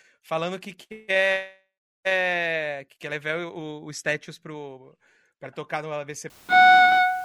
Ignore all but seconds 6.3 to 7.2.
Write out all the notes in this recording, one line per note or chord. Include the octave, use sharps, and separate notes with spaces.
F#5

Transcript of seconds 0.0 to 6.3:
falando que quer, é, que quer levar o, o status pro, pra tocar no ABC